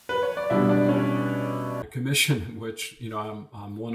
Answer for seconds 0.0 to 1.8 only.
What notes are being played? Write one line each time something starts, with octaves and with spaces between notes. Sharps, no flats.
B4
C#5
D5
B2 G3 B3 D4 E4 E5
D4 D5
C#4 C#5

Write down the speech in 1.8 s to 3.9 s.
a commission in which, you know, I'm, I'm one